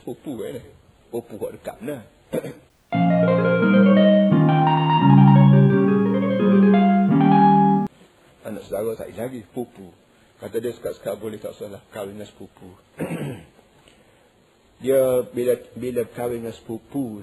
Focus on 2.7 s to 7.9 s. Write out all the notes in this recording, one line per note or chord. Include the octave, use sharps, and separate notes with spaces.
A#2 F3 A#3 C#4 F5
D#5
A#4
C5
G#4
A#4
G3 A#3 D#4 A#4
C5
C#5
D#5
D#3 A#3 C#4 F4
G5
A#5
A#5
A#5
C#3 G3 C#4 F4 A#5
G#5
G5
A#5
C#5
G4
A#2 G3 A#3 C#4 G4
G#4
A#4
C5
C#5
C5
G3 A#3 F4 G#4
G4
G#4
F5
D#3 G3 A#3 C#4
G5
G#5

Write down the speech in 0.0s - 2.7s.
sepupu kan? Sepupu kat dekat nah.